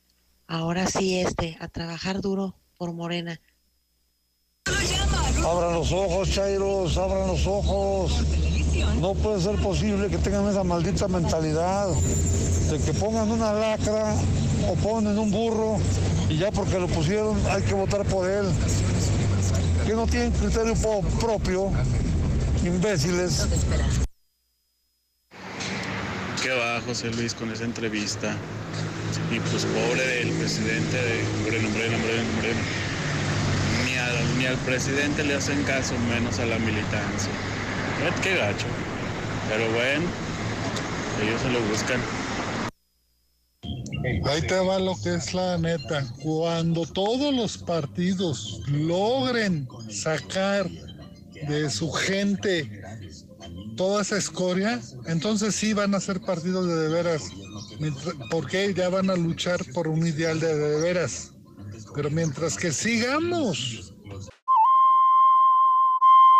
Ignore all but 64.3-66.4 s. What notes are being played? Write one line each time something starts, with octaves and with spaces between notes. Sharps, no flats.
C6
A5
C6
C6